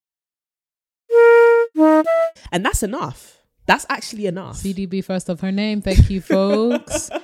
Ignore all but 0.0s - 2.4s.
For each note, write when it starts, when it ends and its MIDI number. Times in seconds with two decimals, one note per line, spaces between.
1.11 1.62 70
1.77 2.00 63
2.06 2.24 76